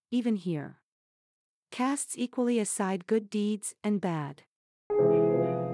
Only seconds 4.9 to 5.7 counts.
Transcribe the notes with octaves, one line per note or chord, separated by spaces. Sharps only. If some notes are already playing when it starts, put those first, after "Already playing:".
Already playing: G#4
C3 E3 G#3 C4
C3 F3 B3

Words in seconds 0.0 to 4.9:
even here, casts equally aside good deeds and bad,